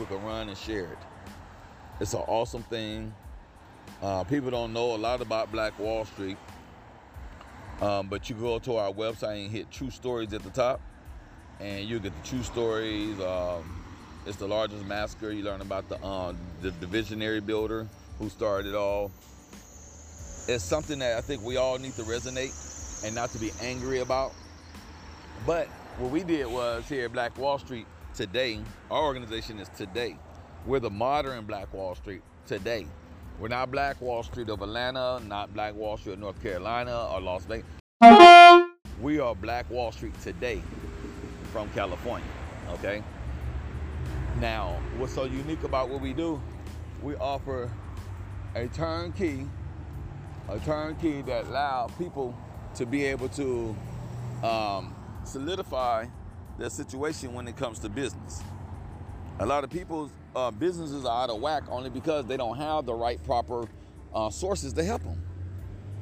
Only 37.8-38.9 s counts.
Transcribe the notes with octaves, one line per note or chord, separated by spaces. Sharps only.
A#3
G#4
F4